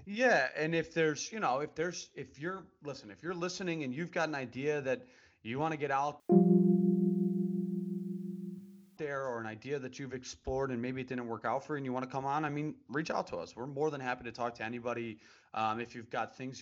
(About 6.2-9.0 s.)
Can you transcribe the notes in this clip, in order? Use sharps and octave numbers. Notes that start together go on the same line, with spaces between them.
F3 G3 F4